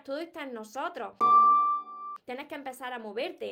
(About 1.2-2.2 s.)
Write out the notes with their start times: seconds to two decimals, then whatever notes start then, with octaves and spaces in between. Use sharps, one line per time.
1.21 D6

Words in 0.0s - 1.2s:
Todo está en nosotros.